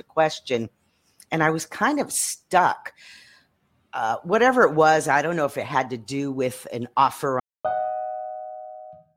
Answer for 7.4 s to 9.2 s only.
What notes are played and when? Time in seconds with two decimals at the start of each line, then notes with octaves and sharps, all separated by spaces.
7.65 D#5 F#5